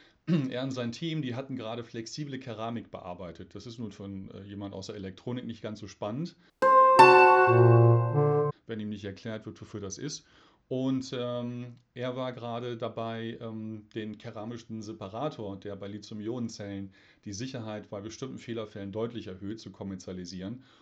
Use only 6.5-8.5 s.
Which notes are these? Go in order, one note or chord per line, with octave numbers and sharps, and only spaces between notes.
C5
F#4 A5
A#2
D3